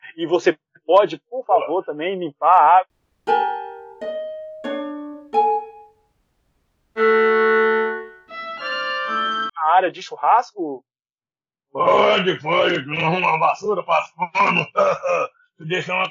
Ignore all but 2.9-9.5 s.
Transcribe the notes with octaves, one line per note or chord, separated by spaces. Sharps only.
G4 A#4 G#5 A5
D#5
D4 C#5
A4 G#5
A3 F#4 A4
E5
C5 D5 F6
A3 G6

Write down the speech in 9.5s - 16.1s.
a área de churrasco? Pode, pode, tu uma vassoura passa pano. Se deixar uma